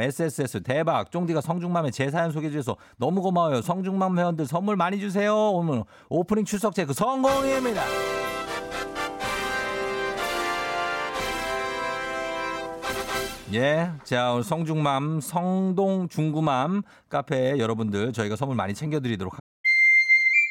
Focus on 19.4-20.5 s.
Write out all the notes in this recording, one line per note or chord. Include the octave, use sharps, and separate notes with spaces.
C7
D7